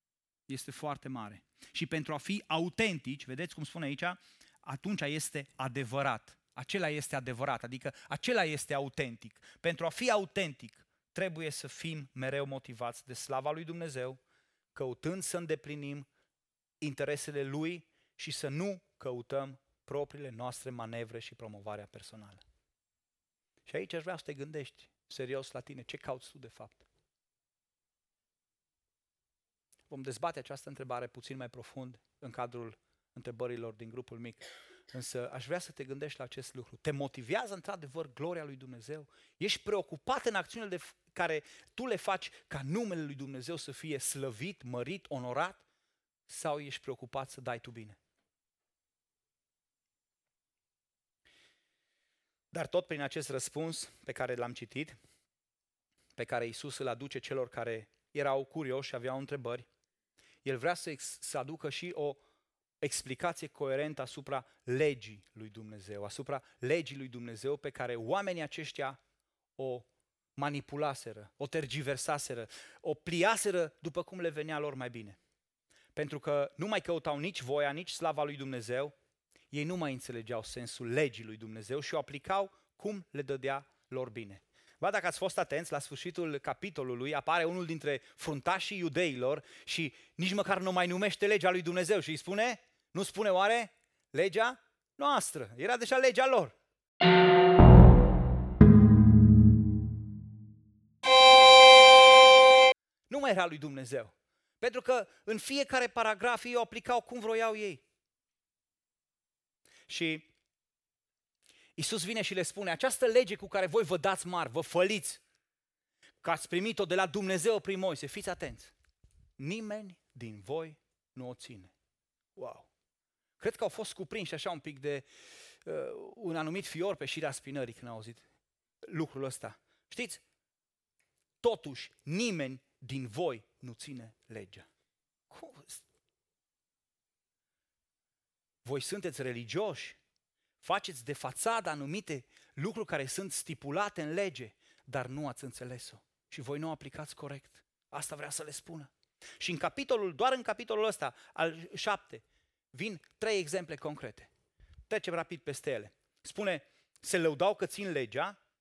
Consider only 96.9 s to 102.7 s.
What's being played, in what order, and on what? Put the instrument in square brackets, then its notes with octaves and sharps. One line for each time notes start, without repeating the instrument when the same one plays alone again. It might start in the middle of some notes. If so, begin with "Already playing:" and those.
[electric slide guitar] F3 F#4 F5
[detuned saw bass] E1 [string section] B1
[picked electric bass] D#2 A2 D#3 G#3
[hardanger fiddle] C5 G5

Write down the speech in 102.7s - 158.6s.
Nu mai era lui Dumnezeu. Pentru că în fiecare paragraf ei o aplicau cum vroiau ei. Și Isus vine și le spune, această lege cu care voi vă dați mari, vă făliți, că ați primit-o de la Dumnezeu prin Moise, fiți atenți. Nimeni din voi nu o ține. Wow! Cred că au fost cuprinși așa un pic de uh, un anumit fior pe șirea spinării când au auzit lucrul ăsta. Știți? Totuși, nimeni din voi nu ține legea. Cum? Voi sunteți religioși, faceți de fațadă anumite lucruri care sunt stipulate în lege, dar nu ați înțeles-o și voi nu o aplicați corect. Asta vrea să le spună. Și în capitolul, doar în capitolul ăsta, al șapte, vin trei exemple concrete. Trecem rapid peste ele. Spune, se lăudau că țin legea,